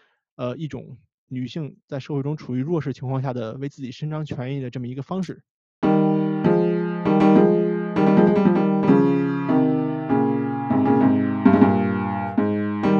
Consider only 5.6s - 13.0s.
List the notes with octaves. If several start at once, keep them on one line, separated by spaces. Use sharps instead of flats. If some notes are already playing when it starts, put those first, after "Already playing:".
D#3 G3
F3 G#3
D#3 G3
D#3 G3
F3 G#3
D#3 G3
D#3 G3
F3 G#3
G#3
G3
F3
D#3 G3
G3
C#3 F3
C3 D#3
A#2 C#3
G#2 C3
A#2 C#3
G#2 C3
G2
G#2
G2 A#2
G#2
D#3 G3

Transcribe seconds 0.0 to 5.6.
呃一种女性在社会中处于弱势情况下的为自己伸张权益的这么一个方式。